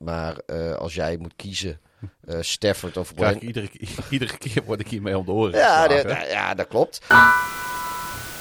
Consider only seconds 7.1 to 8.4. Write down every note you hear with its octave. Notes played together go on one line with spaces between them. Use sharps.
B5 D6 E6 F#6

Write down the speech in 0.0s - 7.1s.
Maar eh, als jij moet kiezen, eh, Stafford of ik iedere, iedere keer word ik hiermee om de oren Ja, de- ja, dat klopt.